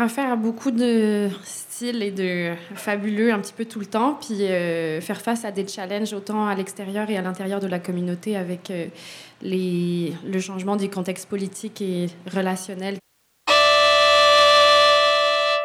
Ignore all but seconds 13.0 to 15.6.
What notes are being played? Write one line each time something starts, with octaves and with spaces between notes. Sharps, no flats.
D5 E5